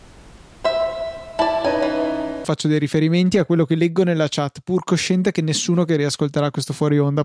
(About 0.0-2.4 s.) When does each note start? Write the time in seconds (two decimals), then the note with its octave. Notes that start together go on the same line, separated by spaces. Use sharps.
0.64 C5 E5
1.39 E4 D5 A5
1.64 C#4 D#4 B4 G#5
1.82 E3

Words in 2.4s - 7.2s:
faccio dei riferimenti a quello che leggo nella chat, pur cosciente che nessuno che riascolterà questo fuori onda